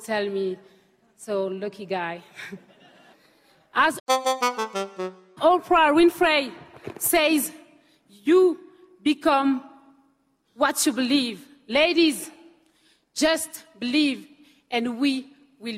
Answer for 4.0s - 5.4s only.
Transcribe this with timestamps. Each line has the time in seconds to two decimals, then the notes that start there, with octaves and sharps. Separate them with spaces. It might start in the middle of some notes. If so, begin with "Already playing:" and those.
4.09 C4
4.26 C4
4.42 B3
4.58 A3
4.75 G3
4.99 F#3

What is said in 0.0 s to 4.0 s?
tell me, so lucky guy. As